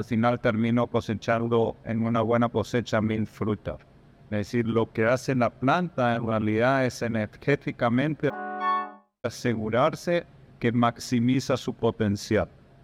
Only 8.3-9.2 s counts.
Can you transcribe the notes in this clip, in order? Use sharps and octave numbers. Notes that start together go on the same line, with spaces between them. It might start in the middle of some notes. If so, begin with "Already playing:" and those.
Already playing: G#3 D4 F#4
A5 C#6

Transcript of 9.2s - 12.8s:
asegurarse que maximiza su potencial.